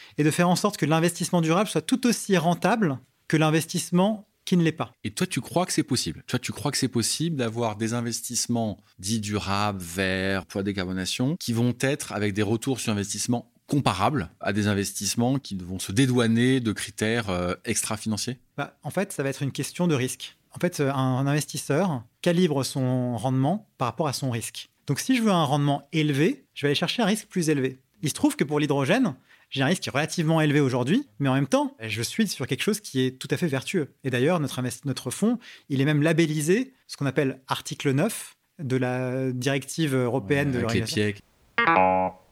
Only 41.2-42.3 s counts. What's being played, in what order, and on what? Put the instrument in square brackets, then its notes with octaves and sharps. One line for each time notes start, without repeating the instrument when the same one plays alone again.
[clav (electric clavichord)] A#3
E3
F#2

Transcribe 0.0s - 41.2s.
et de faire en sorte que l'investissement durable soit tout aussi rentable que l'investissement qui ne l'est pas. Et toi, tu crois que c'est possible Toi, tu crois que c'est possible d'avoir des investissements dits durables, verts, pour la décarbonation, qui vont être avec des retours sur investissement comparables à des investissements qui vont se dédouaner de critères euh, extra-financiers? Bah, En fait, ça va être une question de risque. En fait, un investisseur calibre son rendement par rapport à son risque. Donc si je veux un rendement élevé, je vais aller chercher un risque plus élevé. Il se trouve que pour l'hydrogène, j'ai un risque qui est relativement élevé aujourd'hui, mais en même temps, je suis sur quelque chose qui est tout à fait vertueux. Et d'ailleurs, notre, notre fonds, il est même labellisé, ce qu'on appelle article 9, de la directive européenne de avec